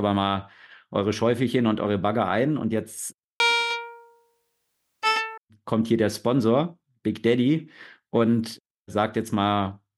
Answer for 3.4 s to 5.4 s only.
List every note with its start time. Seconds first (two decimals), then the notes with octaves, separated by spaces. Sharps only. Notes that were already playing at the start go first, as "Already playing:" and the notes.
Already playing: A#4
5.03 A4